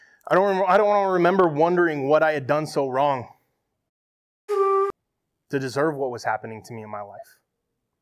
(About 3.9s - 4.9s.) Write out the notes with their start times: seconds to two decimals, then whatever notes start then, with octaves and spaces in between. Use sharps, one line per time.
4.49 G#4
4.54 G4